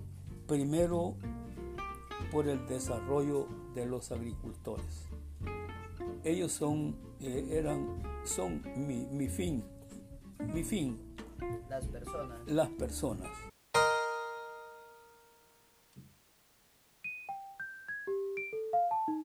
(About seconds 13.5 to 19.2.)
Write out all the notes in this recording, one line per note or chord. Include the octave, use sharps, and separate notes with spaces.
A#4 D#5 G5 C6
D#7
G5
G6
G#6
G4
D7
A4
F5
A5
D#4